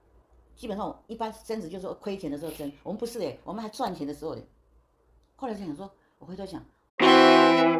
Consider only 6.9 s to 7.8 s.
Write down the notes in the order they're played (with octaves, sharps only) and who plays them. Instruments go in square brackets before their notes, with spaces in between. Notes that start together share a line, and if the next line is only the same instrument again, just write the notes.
[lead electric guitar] E3 [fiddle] C4 E5 [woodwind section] F#4 C5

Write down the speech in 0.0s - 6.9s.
基本上一般争执就是说亏钱的时候争，我们不是哎，我们还赚钱的时候的。后来就想说，我回头想。